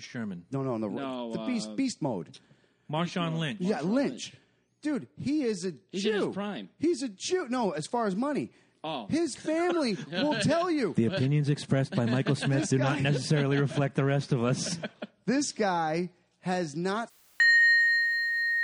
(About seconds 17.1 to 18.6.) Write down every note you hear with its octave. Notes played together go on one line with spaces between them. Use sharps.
A#6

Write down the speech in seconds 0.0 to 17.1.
Sherman. No, no, no. No, the uh, Beast Beast mode. Marshawn Lynch. Yeah, Lynch. Lynch. Dude, he is a He's in Jew. his prime. He's a Jew. No, as far as money. Oh. His family will tell you. The opinions expressed by Michael Smith do not necessarily reflect the rest of us. This guy has not